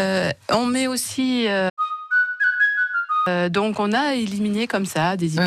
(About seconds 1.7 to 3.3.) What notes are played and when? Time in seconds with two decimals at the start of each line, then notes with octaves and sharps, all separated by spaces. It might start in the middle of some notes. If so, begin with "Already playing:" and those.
1.79 D#6
2.11 F#6
2.40 G#6
2.44 F#6
2.60 G#6
2.77 F#6
2.94 F6
3.09 D#6